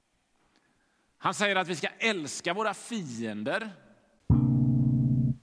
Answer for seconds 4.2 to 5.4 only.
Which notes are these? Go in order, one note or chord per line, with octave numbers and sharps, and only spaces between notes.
D1 C3 A#3 D4